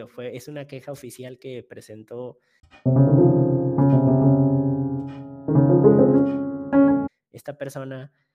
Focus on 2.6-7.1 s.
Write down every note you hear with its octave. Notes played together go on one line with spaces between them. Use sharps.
C3
C#3
D#3
F3
C#3
C3
C3
C#3
D#3
C#3
F3
G#3
C4
C#4
C#4
C#4